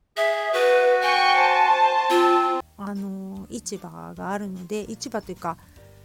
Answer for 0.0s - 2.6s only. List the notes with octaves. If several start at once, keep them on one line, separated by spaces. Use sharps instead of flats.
G#4 E5
F#4 B4
G5 G#5 C#6
C5 A5
C4 F4